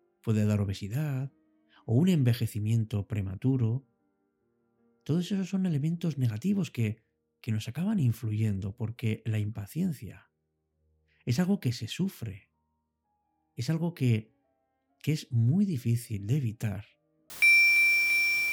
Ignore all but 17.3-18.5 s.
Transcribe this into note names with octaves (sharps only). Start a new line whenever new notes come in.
D7
D7
D7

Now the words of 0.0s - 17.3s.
puede dar obesidad o un envejecimiento prematuro. Todos esos son elementos negativos que, que nos acaban influyendo porque la impaciencia es algo que se sufre, es algo que, que es muy difícil de evitar,